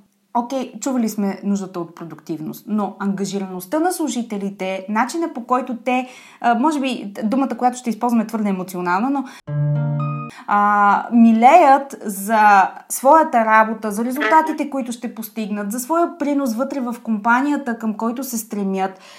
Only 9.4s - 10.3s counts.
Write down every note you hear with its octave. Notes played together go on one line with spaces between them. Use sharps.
D3
A#3
D#6